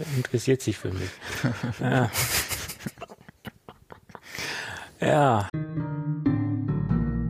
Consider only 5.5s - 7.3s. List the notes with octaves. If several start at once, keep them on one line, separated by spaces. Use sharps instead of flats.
D#3
D3 D#3
A2 D3 C4 D4
A1 D3 F#3
A#1 E3 A#3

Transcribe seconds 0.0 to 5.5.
Interessiert sich für mich. ja. ja.